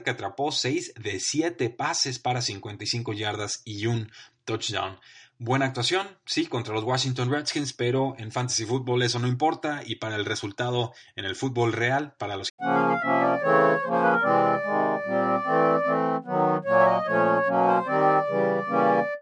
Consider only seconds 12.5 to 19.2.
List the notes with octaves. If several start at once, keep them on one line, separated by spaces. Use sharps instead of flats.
C#3 F3 A#3 C#4 F#5
F5
F5
C3 F3 A#3 C#4 E5
D5
C#3 E3 A3 C4 C#5
C#3 F3 A#3 C#4 C5
C5
B4
A#4
C3 E3 G#3 C4 D5
C3 D#3 G#3
A#2 G3 C4
E3 A3 C4
E3 A3 C4
D#3 F#3 B3
A#2 F#3 A#3 C#4 C#5
E5
D#5
A#2 F3 A3 C#4 C#5
B2 F#3 A#3 C#4
C5
D#3 G3 C4 D5
C#3 E3 G3
C#3 E3 G3 A#3 C#4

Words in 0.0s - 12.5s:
que atrapó 6 de 7 pases para 55 yardas y un touchdown. Buena actuación, sí, contra los Washington Redskins, pero en fantasy fútbol eso no importa y para el resultado en el fútbol real, para los